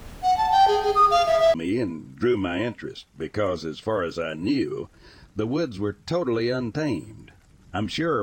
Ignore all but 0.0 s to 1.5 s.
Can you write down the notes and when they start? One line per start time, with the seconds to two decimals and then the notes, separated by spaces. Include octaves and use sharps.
0.23 F#5
0.38 A5
0.51 G5
0.68 G#4
0.83 G#4
0.95 D#6
1.11 F5
1.26 E5
1.40 E5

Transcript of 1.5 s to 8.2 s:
me and drew my interest, because as far as I knew, the woods were totally untamed. I'm sure